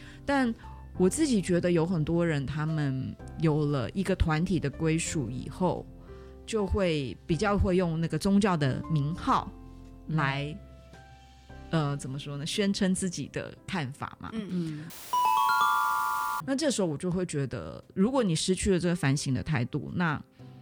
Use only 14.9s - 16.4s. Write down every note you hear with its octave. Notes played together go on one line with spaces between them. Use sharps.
B5
A5
C#6
F6
D6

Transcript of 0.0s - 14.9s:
但我自己觉得，有很多人他们有了一个团体的归属以后，就会比较会用那个宗教的名号来。呃，怎么说呢？宣称自己的看法嘛。嗯嗯。